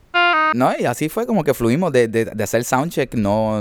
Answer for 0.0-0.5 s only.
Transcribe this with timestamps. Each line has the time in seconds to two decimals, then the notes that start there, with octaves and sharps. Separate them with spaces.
0.14 F4
0.33 D#4